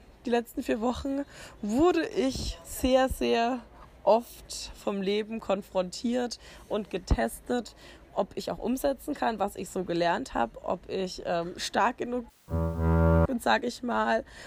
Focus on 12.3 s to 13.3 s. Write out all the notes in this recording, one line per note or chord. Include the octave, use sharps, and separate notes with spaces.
E2
E2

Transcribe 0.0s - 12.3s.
die letzten vier Wochen, wurde ich sehr, sehr oft vom Leben konfrontiert und getestet, ob ich auch umsetzen kann, was ich so gelernt habe, ob ich ähm, stark genug